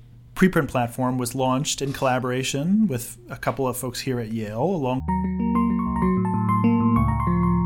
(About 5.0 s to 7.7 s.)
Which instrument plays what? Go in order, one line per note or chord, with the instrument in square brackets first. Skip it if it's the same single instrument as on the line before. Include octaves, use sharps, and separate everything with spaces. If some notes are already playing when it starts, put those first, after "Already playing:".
Already playing: [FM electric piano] D#2
F#3 A#5
F#3
A#3
A#3 C6
F#3
C#6
C2
A#5
F#3 C6
A2
A5
A2
A2 C6
A#3
A2
C#2 C#6
C#2 A#5
C6
F3
C6